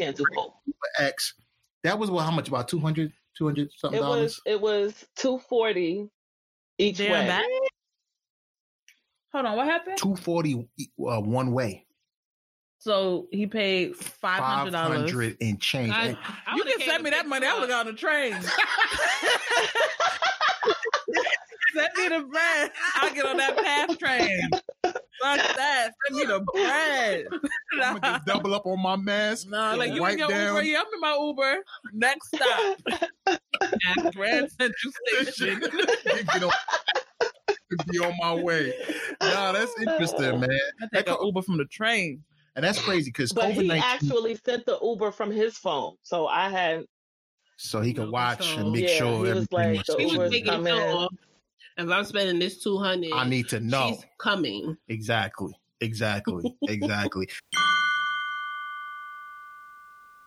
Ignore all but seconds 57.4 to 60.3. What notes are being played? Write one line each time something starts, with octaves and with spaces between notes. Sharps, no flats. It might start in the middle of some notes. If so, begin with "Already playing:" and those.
D6 F#6 C7 G7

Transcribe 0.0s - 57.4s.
can't do both. Uber X. That was what? How much? About 200, 200 something It dollars. was. It was two forty each There way. and back? Hold on, what happened? Two forty uh, one way. So he paid five hundred dollars hundred and change. I, I You would've can send me that money. I would have up. got on the train. send me the bread. I'll get on that PATH train. Fuck that. Send me the bread. I'm gonna just double up on my mask. No, like you wipe in your down. Uber, yeah, I'm in my Uber. Next stop, at Grand Central Station. Get on- be on my way. Nah, that's interesting, man. I take an Uber from the train. And that's crazy because But COVID he nineteen, actually sent the Uber from his phone, so I had so he can watch control. and make Yeah, sure he was everything like, was the He was Uber's making coming. sure if I'm spending this two hundred, I need to know she's coming. exactly, exactly, exactly.